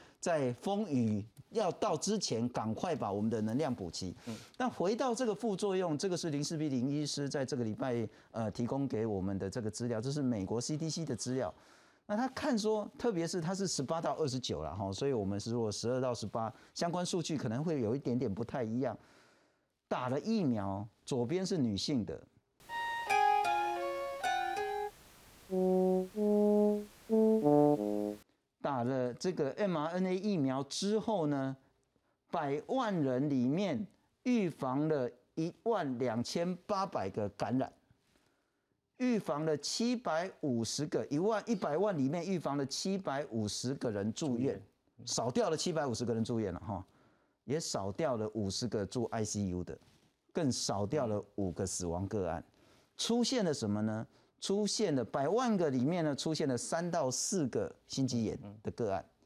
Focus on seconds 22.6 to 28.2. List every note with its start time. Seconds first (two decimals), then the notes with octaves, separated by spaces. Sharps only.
22.71 A#5
23.10 G#4 G5 G#5
23.45 F4 G#5
23.79 C#5
24.24 F4 F#5 G5
24.57 G#4
25.51 F#3
26.16 G#3
27.10 A3
27.42 D3
27.77 G#2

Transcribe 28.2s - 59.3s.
打了这个 mRNA 疫苗之后呢，百万人里面预防了一万两千八百个感染，预防了七百五十个一万一百万里面预防了七百五十个人住院，少掉了七百五十个人住院了哈，也少掉了五十个住 ICU 的，更少掉了五个死亡个案，出现了什么呢？出现了百万个里面呢，出现了三到四个心肌炎的个案，